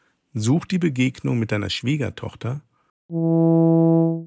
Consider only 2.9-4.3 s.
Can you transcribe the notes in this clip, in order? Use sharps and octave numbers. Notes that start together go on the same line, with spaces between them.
E3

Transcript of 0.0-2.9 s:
such die Begegnung mit deiner Schwiegertochter